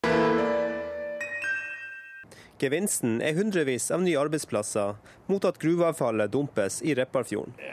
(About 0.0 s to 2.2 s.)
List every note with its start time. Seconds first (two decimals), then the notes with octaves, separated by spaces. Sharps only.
0.03 E2 A#3 E4 A4 B4 B5
0.38 D5
1.21 A#6 D#7
1.42 G6 E7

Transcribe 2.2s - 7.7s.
Gevinsten er hundrevis av nye arbeidsplasser mot at gruveavfallet dumpes i Repparfjorden.